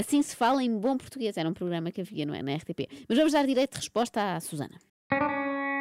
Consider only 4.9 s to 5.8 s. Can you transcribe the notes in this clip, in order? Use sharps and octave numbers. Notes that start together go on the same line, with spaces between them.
C#4
D4
C#4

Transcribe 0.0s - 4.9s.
Assim se fala em bom português. Era um programa que havia, não é? Na RTP. Mas vamos dar direito de resposta à Susana.